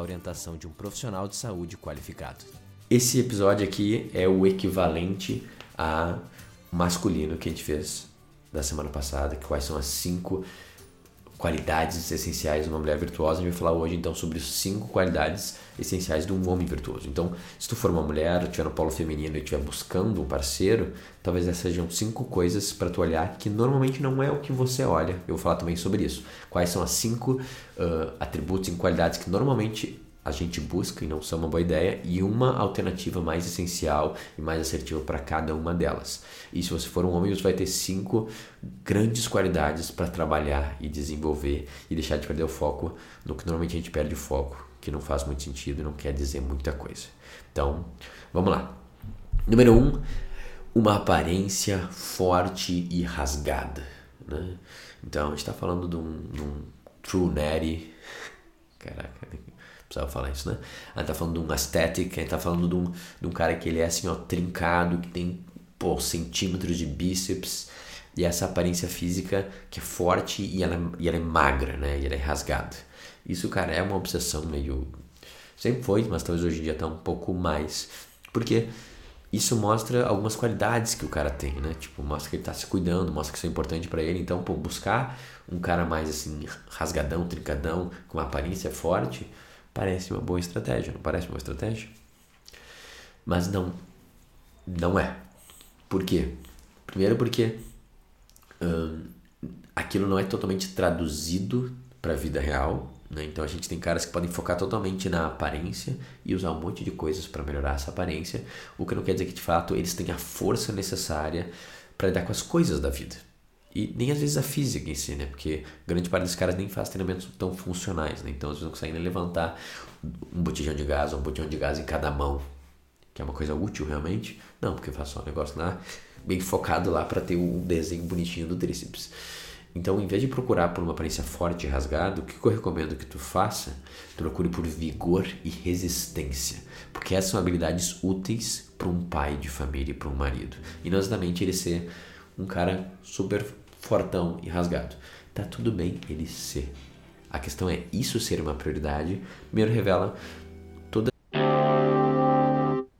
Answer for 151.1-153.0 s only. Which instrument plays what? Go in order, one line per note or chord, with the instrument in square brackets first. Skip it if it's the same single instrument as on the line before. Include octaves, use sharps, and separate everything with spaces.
[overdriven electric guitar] D2 [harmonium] C4 G4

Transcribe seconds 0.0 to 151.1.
a orientação de um profissional de saúde qualificado. Esse episódio aqui é o equivalente a masculino que a gente fez da semana passada, quais são as cinco qualidades essenciais de uma mulher virtuosa. A gente vai falar hoje então sobre cinco qualidades essenciais de um homem virtuoso. Então, se tu for uma mulher, estiver no polo feminino e estiver buscando um parceiro, talvez essas sejam cinco coisas para tu olhar que normalmente não é o que você olha. Eu vou falar também sobre isso. Quais são as cinco uh, atributos e qualidades que normalmente a gente busca e não são uma boa ideia, e uma alternativa mais essencial e mais assertiva para cada uma delas. E se você for um homem, você vai ter cinco grandes qualidades para trabalhar e desenvolver e deixar de perder o foco no que normalmente a gente perde o foco, que não faz muito sentido e não quer dizer muita coisa. Então, vamos lá. Número um, uma aparência forte e rasgada. Né? Então, a gente está falando de um, de um true natty. Caraca, precisava falar isso, né? A gente tá falando de um aesthetic, a gente tá falando de um, de um cara que ele é assim, ó, trincado, que tem, pô, centímetros de bíceps, e essa aparência física que é forte e ela, e ela é magra, né? E ela é rasgada. Isso, cara, é uma obsessão meio. Sempre foi, mas talvez hoje em dia tá um pouco mais. Porque isso mostra algumas qualidades que o cara tem, né? Tipo, mostra que ele tá se cuidando, mostra que isso é importante para ele. Então, pô, buscar um cara mais assim, rasgadão, trincadão, com uma aparência forte, Parece uma boa estratégia, não parece uma boa estratégia? Mas não, não é. Por quê? Primeiro porque hum, aquilo não é totalmente traduzido para a vida real. Né? Então a gente tem caras que podem focar totalmente na aparência e usar um monte de coisas para melhorar essa aparência, o que não quer dizer que de fato eles têm a força necessária para lidar com as coisas da vida. E nem às vezes a física em si, né? Porque grande parte dos caras nem faz treinamentos tão funcionais, né? Então eles não conseguem levantar um botijão de gás ou um botijão de gás em cada mão, que é uma coisa útil realmente. Não, porque faz só um negócio lá, bem focado lá para ter um desenho bonitinho do tríceps. Então, em vez de procurar por uma aparência forte e rasgada, o que eu recomendo que tu faça? Procure por vigor e resistência, porque essas são habilidades úteis para um pai de família e para um marido. E não exatamente ele ser um cara super fortão e rasgado. Tá tudo bem ele ser. A questão é isso ser uma prioridade. Primeiro revela toda